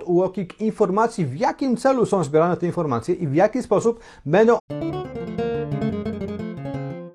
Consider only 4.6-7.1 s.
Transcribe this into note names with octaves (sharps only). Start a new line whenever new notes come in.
D3 D4
E4
D2
F#4
D2 C4
A#3
F3
A3
D2 A#3
D3
C#3 G#3
A3
F#2 G#3
F#2 A3
G#3
G3
F#2 G#3
F3 A3
C#3
C#4
C#3 C4
F3